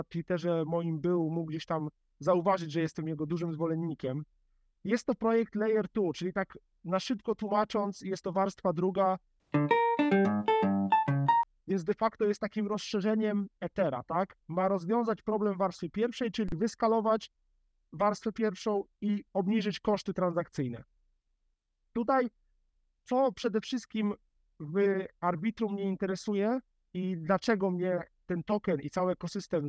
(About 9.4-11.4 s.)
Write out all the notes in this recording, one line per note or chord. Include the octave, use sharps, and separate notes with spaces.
D3
A#4
D4
G3
G#2
A4
G2
A5
C#3
A#5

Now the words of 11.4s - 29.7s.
więc de facto jest takim rozszerzeniem Ethera, tak? Ma rozwiązać problem warstwy pierwszej, czyli wyskalować warstwę pierwszą i obniżyć koszty transakcyjne. Tutaj, co przede wszystkim w Arbitrum mnie interesuje i dlaczego mnie ten token i cały ekosystem